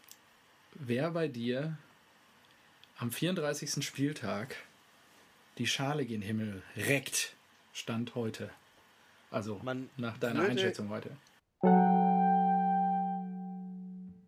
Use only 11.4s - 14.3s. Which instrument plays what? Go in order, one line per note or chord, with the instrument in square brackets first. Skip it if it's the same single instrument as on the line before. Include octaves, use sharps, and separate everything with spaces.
[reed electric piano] F#3 A4 F#5 [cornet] G5